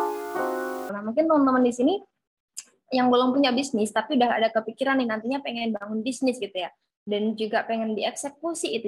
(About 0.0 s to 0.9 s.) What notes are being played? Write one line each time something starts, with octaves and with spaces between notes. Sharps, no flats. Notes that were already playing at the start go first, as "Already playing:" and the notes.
Already playing: D4 F4 G#4
C4 D#4 F#4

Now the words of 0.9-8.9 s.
Nah, mungkin teman-teman di sini yang belum punya bisnis tapi udah ada kepikiran nih nantinya pengen bangun bisnis gitu ya. Dan juga pengen dieksekusi itu.